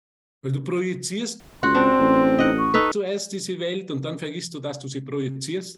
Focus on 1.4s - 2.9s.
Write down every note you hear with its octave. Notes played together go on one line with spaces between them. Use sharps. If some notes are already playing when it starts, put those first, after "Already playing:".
C#2 F#4 F#5 C6
C4 D4
A1
D#4 D#5 F#5
C#6
D#4 A4 B4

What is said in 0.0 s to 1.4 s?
Weil du projizierst